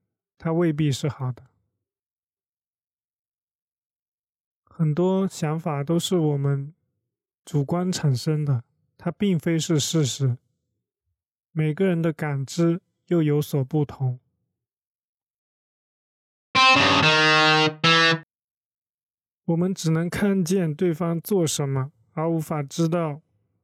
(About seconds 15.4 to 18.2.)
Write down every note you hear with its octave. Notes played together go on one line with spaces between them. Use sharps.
C4
G2 C#3
D#3
E3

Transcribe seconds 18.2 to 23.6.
我们只能看见对方做什么，而无法知道